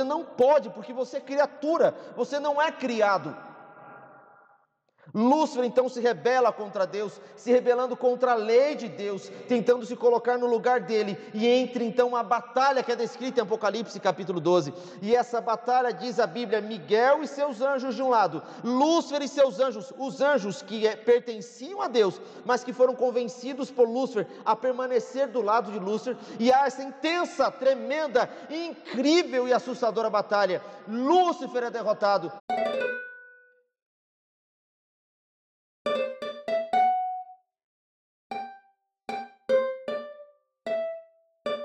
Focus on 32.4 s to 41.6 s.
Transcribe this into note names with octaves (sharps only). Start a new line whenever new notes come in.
F#5
E5
D5
C5
B4
D5
C5
D5
E5
F#5
G5
G5
C5
D5
E5
D5